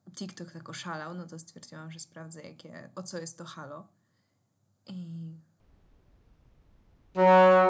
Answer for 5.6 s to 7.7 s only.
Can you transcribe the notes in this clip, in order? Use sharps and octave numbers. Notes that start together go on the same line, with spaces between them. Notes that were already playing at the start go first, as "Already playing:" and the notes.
F#3